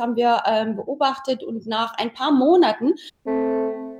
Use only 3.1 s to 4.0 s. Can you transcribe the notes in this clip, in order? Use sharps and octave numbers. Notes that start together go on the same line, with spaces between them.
A3 C4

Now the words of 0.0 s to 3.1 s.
haben wir ähm, beobachtet und nach ein paar Monaten,